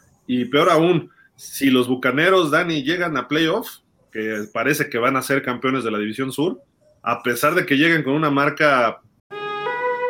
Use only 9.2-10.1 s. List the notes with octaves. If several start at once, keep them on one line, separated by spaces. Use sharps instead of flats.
G#4
B4